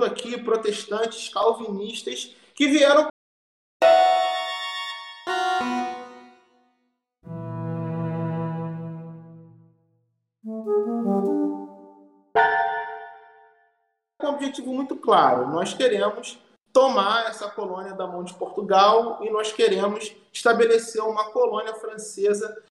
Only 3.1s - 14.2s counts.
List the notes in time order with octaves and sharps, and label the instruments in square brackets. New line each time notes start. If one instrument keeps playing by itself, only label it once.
[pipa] D#5 E5 F#5 [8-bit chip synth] A#5 C#6 A6
[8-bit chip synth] F4 F#4 A#5
B3
[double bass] A#2 E3
[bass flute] A3
G#4
A#3
G3
D4
[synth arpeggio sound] A4 F5 G5 A#5 F#6 A6